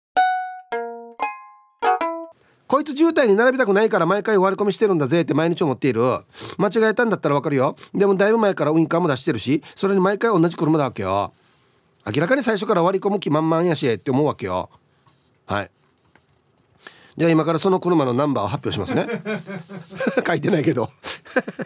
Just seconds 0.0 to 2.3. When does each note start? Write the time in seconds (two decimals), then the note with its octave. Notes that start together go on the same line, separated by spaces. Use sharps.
0.17 F#5
0.72 A#3
1.20 G#5 C6
1.82 F#4 G#4 A#4
2.01 E4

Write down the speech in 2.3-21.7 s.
こいつ渋滞に並びたくないから毎回割り込みしてるんだぜって毎日思っている。間違えたんだったらわかるよ。でもだいぶ前からウインカーも出してるしそれに毎回同じ車だわけよ。明らかに最初から割り込む気満々やしって思うわけよ。はい。じゃあ今からその車のナンバーを発表しますね。書いてないけど。